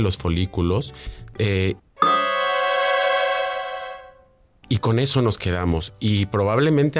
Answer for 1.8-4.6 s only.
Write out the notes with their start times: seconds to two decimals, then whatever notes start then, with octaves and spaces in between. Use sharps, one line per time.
2.02 C5 C#5 E5 F#5 D#6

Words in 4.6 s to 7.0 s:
y con eso nos quedamos. Y probablemente